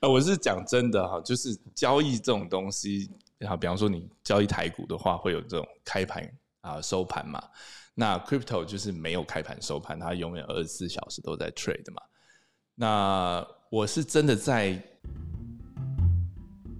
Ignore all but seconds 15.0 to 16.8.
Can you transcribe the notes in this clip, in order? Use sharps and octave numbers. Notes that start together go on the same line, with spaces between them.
C#2
E2
A#2
C4
C3
F2
G3
F#1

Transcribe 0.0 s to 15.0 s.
啊， 我是讲真的哈，就是交易这种东西，啊，比方说你交易台股的话，会有这种开盘啊、收盘嘛。那 crypto 就是没有开盘收盘，它永远二十四小时都在 trade 嘛。那我是真的在